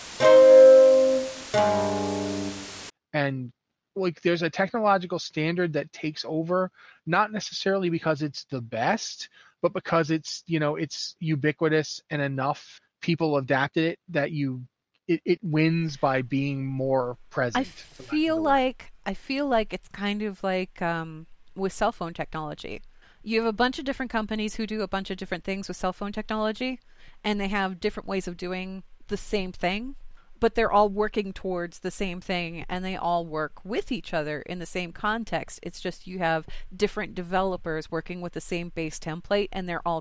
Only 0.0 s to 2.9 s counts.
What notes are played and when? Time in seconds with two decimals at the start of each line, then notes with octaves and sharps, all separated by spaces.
0.20 C4 D#4 C5
1.54 G2 G#3